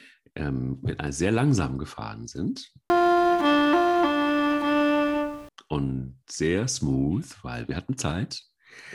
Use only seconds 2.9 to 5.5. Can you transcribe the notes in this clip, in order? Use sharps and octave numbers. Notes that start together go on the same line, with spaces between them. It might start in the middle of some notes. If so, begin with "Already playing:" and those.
Already playing: F4
D4
F4
D4
D4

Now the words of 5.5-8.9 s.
und sehr smooth, weil wir hatten Zeit.